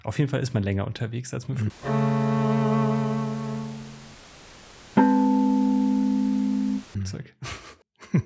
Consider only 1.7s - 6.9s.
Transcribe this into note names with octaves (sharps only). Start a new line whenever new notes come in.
C#3 A3
G#3 C4 B4 A5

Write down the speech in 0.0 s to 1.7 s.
auf jeden Fall ist man länger unterwegs als mit dem mhm.